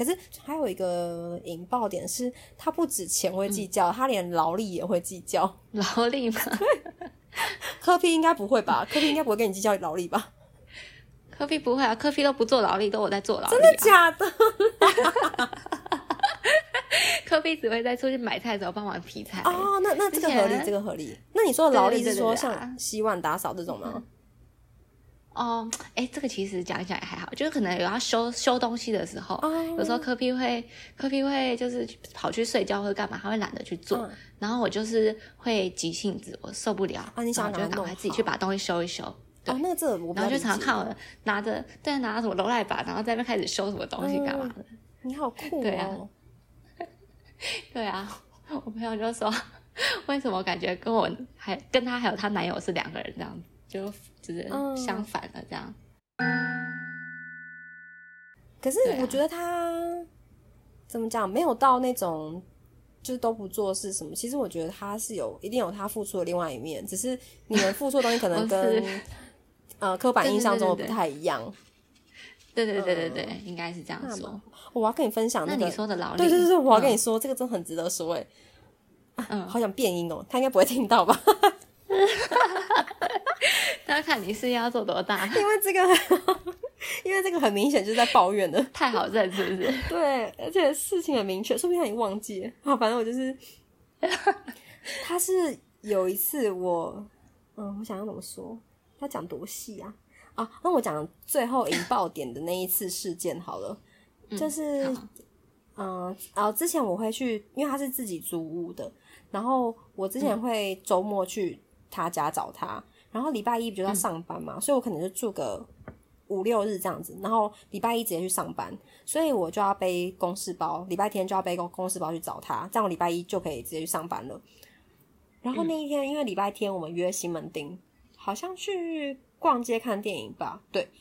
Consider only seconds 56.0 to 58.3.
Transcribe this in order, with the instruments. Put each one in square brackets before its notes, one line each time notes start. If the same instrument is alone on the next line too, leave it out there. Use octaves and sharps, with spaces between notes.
[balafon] E3 B3 C4 [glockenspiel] F#6 A6 B6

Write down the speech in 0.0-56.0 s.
可是还有一个引爆点是，他不止钱会计较，他连劳力也会计较， 劳力吗？科比应该不会吧？科比应该不会跟你计较劳力吧？科比不会啊，科比都不做劳力，都我在做劳力。真的假的？科比只会在出去买菜的时候帮忙劈菜。哦，那那这个合理，这个合理。那你说的劳力是说像洗碗、打扫这种吗？哦，哎，这个其实讲一讲也还好，就是可能有要修修东西的时候，有时候科比会科比会就是跑去睡觉或者干嘛，他会懒得去做，然后我就是会急性子，我受不了啊，你想就赶快自己去把东西修一修。哦，那这我然后就常常看我拿着对拿着什么楼赖把，然后在那开始修什么东西干嘛的。你好酷哦！对啊，我朋友就说，为什么感觉跟我还跟他还有她男友是两个人这样子。就就是相反的这样，